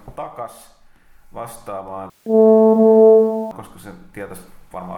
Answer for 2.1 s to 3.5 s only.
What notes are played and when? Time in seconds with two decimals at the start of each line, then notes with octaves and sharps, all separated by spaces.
2.29 A3
2.76 A3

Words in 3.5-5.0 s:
koska se tietäisi varmaan